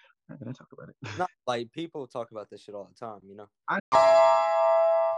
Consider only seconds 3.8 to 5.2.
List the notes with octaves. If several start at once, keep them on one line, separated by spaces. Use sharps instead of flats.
E5 G#5 A#5 C6 D6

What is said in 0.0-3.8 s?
not gonna talk about it. not like people talk about this shit all the time you know? I